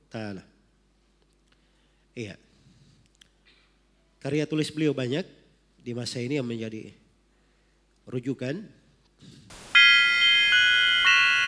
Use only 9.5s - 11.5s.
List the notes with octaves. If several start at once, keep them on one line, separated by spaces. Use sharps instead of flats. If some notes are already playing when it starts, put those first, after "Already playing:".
F6 G#6 B6 C7 D#7 G7
G7
F#6 F#7
C#6 F#6 A#6 B6 E7 F7